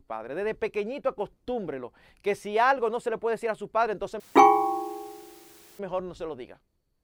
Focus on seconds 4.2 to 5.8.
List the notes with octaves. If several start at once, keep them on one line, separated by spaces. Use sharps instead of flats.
E4 F4 G#4 G5 G#5 C#6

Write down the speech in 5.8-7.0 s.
mejor no se lo diga.